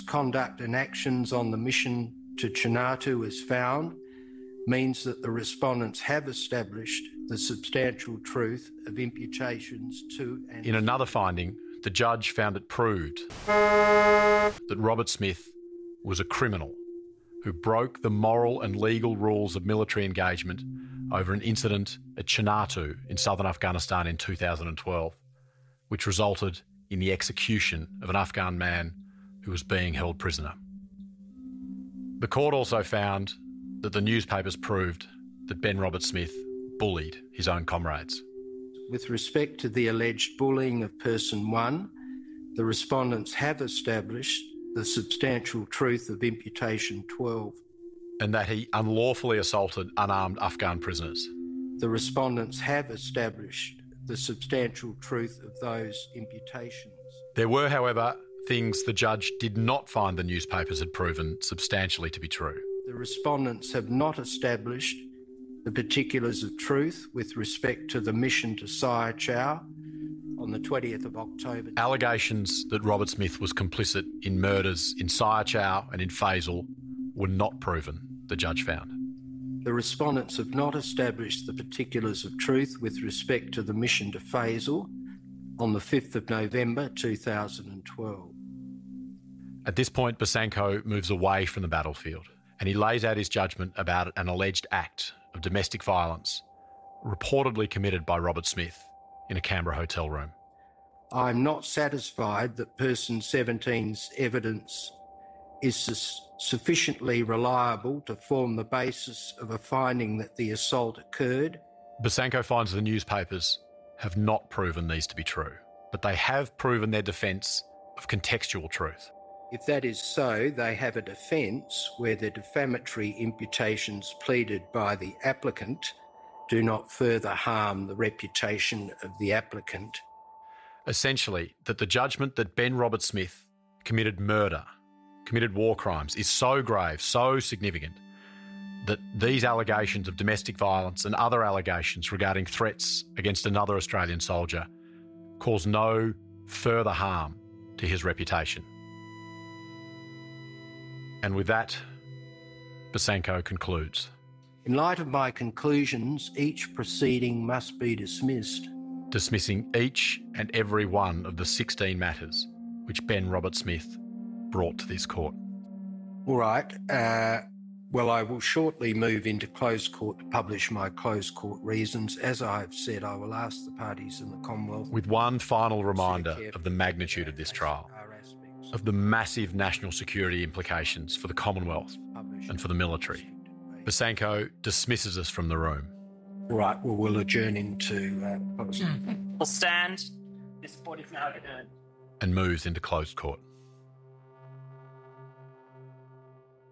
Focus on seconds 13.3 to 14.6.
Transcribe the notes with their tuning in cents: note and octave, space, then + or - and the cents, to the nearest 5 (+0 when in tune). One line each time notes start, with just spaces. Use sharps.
G#3 +0 G#4 +25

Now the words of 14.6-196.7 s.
that Roberts-Smith was a criminal who broke the moral and legal rules of military engagement over an incident at Chinartu in southern Afghanistan in 2012, which resulted in the execution of an Afghan man who was being held prisoner. The court also found that the newspapers proved that Ben Roberts-Smith bullied his own comrades. With respect to the alleged bullying of person one, the respondents have established the substantial truth of imputation 12. And that he unlawfully assaulted unarmed Afghan prisoners. The respondents have established the substantial truth of those imputations. There were, however, things the judge did not find the newspapers had proven substantially to be true. The respondents have not established the particulars of truth with respect to the mission to Syahchow on the 20th of October. Allegations that Roberts-Smith was complicit in murders in Syahchow and in Fasil were not proven, the judge found. The respondents have not established the particulars of truth with respect to the mission to Fasil on the 5th of November 2012. At this point, Besanko moves away from the battlefield and he lays out his judgment about an alleged act of domestic violence reportedly committed by Roberts-Smith in a Canberra hotel room. I'm not satisfied that person 17's evidence is su- sufficiently reliable to form the basis of a finding that the assault occurred. Besanko finds the newspapers have not proven these to be true, but they have proven their defence of contextual truth. If that is so, they have a defence where the defamatory imputations pleaded by the applicant do not further harm the reputation of the applicant. Essentially, that the judgment that Ben Roberts-Smith committed murder, committed war crimes, is so grave, so significant, that these allegations of domestic violence and other allegations regarding threats against another Australian soldier cause no further harm to his reputation. And with that, Besanko concludes. In light of my conclusions, each proceeding must be dismissed. Dismissing each and every one of the 16 matters which Ben Roberts-Smith brought to this court. All right. Uh, well, I will shortly move into closed court to publish my closed court reasons. As I have said, I will ask the parties in the Commonwealth. With one final reminder of the magnitude of this trial, of the massive national security implications for the Commonwealth and for the military. Besanko dismisses us from the room. All right, well, we'll adjourn into uh, closed We'll stand. This court is now adjourned. and moves into closed court.